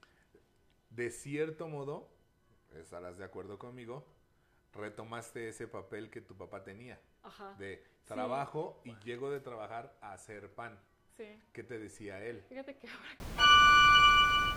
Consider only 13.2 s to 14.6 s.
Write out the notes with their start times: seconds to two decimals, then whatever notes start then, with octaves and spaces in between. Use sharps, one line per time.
13.38 D6 F#6